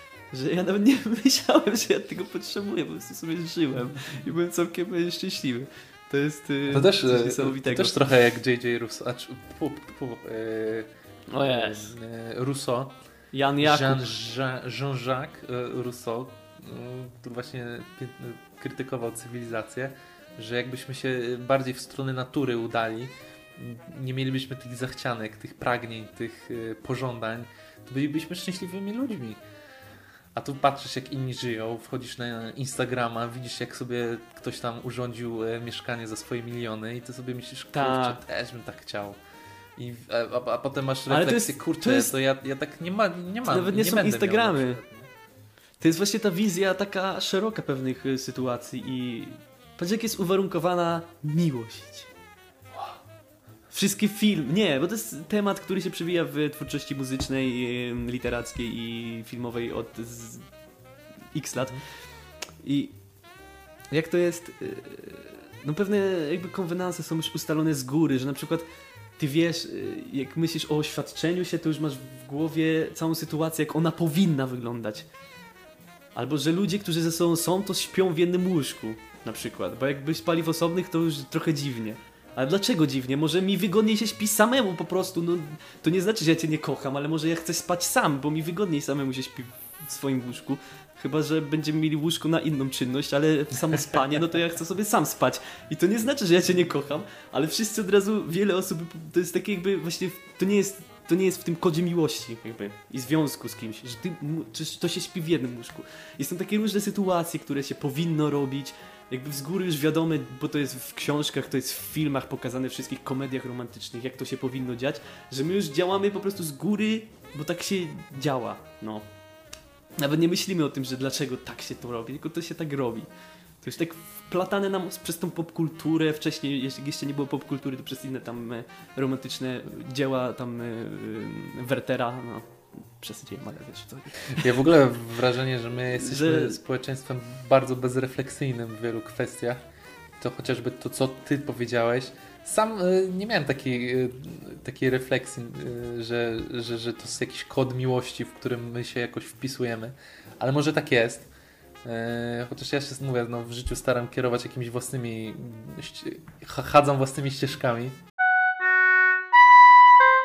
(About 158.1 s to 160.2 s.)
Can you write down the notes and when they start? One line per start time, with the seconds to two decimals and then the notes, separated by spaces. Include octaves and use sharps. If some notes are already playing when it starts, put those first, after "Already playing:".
158.19 F#5
158.61 F#4
159.33 B5
160.00 C5